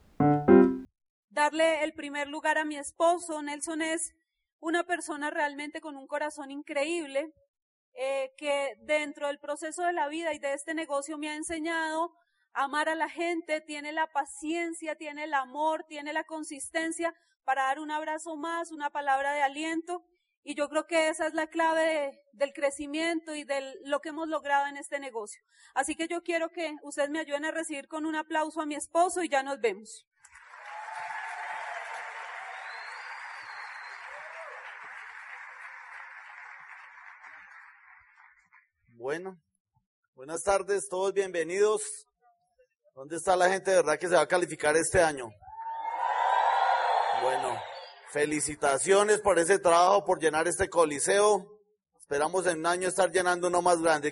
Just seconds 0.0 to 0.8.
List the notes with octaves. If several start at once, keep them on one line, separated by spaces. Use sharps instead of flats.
D3
G3 C4 F4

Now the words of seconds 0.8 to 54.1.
darle el primer lugar a mi esposo. Nelson es una persona realmente con un corazón increíble, eh, que dentro del proceso de la vida y de este negocio me ha enseñado a amar a la gente, tiene la paciencia, tiene el amor, tiene la consistencia para dar un abrazo más, una palabra de aliento. Y yo creo que esa es la clave del crecimiento y de lo que hemos logrado en este negocio. Así que yo quiero que ustedes me ayuden a recibir con un aplauso a mi esposo y ya nos vemos. Bueno, buenas tardes, todos bienvenidos. ¿Dónde está la gente de verdad que se va a calificar este año? Bueno, felicitaciones por ese trabajo, por llenar este coliseo. Esperamos en un año estar llenando uno más grande.